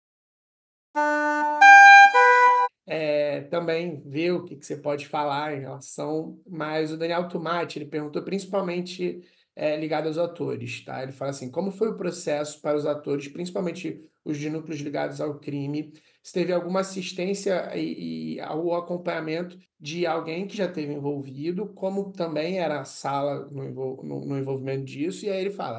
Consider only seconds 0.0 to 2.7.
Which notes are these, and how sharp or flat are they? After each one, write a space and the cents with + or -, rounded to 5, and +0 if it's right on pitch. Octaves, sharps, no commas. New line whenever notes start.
D4 +25
G5 +30
B4 +0